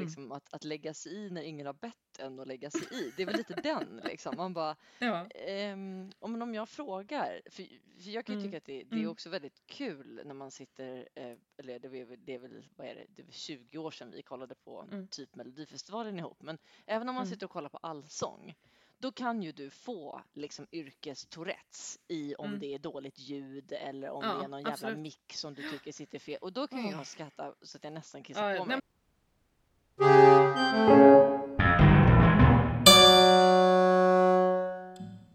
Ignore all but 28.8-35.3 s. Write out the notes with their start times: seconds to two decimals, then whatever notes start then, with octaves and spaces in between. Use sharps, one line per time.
30.00 C#3 G4 G#4
30.56 C4 G6
30.72 A3
30.88 C#4 G#4
31.59 F2
31.79 G1 D#3 F#3
32.03 A#1 E2
32.20 E3 G#3
32.39 D#2 A#2 B3
32.86 F#3 D5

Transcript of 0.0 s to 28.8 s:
liksom att, att lägga sig i när ingen har bett en att lägga sig i. Det är väl lite den liksom. Man bara, Ja. ehm, om, om jag frågar, för, för jag kan ju Mm, tycka att det, det är mm. också väldigt kul när man sitter, eh, eller det är, det är väl, vad är det, det är väl 20 år sedan vi kollade på Mm. typ Melodifestivalen ihop, men även om man Mm. sitter och kollar på allsång då kan ju du få liksom yrkes-tourettes i om Mm. det är dåligt ljud eller om Ja, det är någon jävla absolut. mick som du tycker sitter fel. Och då kan Åh. jag skratta så att jag nästan kissar Ja, på nej, mig.